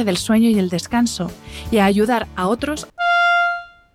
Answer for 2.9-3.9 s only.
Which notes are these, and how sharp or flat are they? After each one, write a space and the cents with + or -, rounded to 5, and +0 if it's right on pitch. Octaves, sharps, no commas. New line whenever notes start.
F5 -5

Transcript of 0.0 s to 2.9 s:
del sueño y el descanso y a ayudar a otros